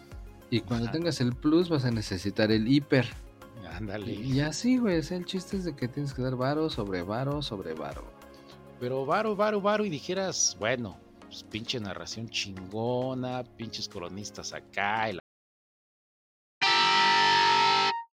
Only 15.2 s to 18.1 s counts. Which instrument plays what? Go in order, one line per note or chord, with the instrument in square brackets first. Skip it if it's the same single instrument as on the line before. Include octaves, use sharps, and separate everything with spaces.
[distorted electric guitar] G4 A4 [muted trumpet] A#5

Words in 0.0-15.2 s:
Y cuando Ajá. tengas el plus vas a necesitar el hiper. Ándale. Y así, güey, el chiste es de que tienes que dar varo sobre varo sobre varo. Pero varo, varo, varo y dijeras, bueno, pues pinche narración chingona, pinches colonistas acá, el